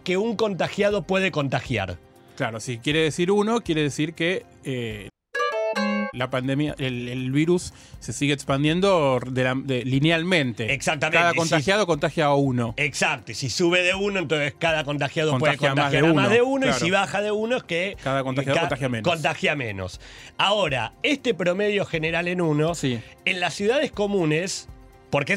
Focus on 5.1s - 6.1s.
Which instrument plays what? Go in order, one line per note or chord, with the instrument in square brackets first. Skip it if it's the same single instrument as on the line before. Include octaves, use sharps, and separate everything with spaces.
[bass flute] B4 [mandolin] C#5 D5
[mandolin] A4 [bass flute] E5
[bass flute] G#3 [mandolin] C5 C#5 G#5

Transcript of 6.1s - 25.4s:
la pandemia, el, el virus se sigue expandiendo de la- de- linealmente. Exactamente, Cada contagiado contagia a uno. Exacto, y si sube de uno, entonces cada contagiado puede Contagia más contagiar de a más de uno, y claro. si baja de uno es que Cada contagiado ca- contagia menos. contagia menos. Ahora, este promedio general en uno, Sí. en las ciudades comunes, ¿por qué